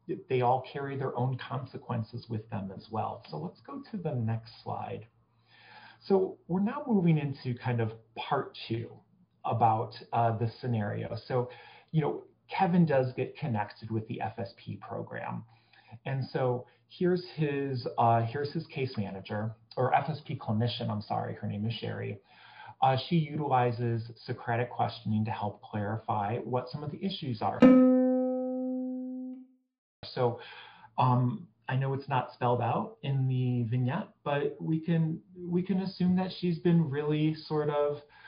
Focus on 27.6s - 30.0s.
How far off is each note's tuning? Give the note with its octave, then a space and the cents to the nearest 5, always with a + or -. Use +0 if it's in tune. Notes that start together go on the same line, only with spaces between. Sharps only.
C4 -40